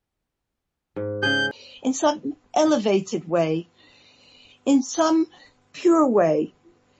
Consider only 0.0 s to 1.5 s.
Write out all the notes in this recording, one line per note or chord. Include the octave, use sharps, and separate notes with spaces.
G#2
C#3 G#4 G6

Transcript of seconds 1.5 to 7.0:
in some elevated way, in some pure way,